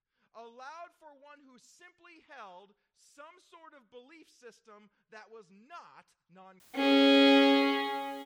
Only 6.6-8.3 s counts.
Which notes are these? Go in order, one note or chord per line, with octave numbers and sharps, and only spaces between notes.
C#4 G#4